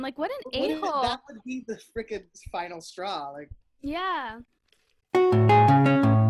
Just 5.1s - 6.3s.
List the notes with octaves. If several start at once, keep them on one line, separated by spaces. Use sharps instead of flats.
F#4
A2
G#4
C#3
C#4
A2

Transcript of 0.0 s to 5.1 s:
Like, what an a hole. That would be the freaking final straw. Like Yeah.